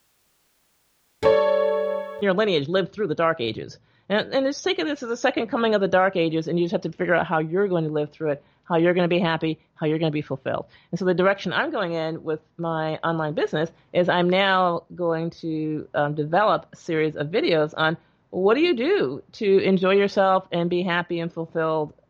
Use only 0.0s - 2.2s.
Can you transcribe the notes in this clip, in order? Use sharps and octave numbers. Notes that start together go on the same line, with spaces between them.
G3 A4 C#5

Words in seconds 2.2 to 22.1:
your lineage lived through the Dark Ages. And, and just think of this as the second coming of the Dark Ages, and you just have to figure out how you're going to live through it, how you're going to be happy, how you're going to be fulfilled. And so the direction I'm going in with my online business is I'm now going to um, develop a series of videos on what do you do to enjoy yourself and be happy and fulfilled